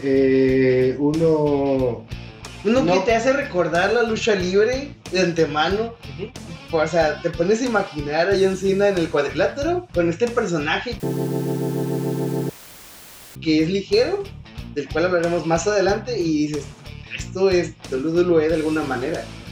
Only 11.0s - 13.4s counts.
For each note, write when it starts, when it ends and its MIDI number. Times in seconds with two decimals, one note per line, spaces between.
11.03 12.49 49
11.03 12.49 53
11.03 12.49 60
11.03 12.49 64
11.03 12.49 67
11.03 12.49 69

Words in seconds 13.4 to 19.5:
que es ligero, del cual hablaremos más adelante, y dices, esto es WWE de alguna manera.